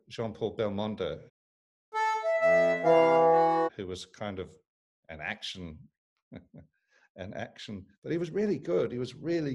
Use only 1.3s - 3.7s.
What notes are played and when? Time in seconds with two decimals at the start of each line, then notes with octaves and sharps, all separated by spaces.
1.94 A4
2.24 E5
2.41 F2 E5
2.84 C3 E3 F5
3.32 F#4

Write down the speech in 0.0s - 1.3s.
Jean-Paul Belmondo,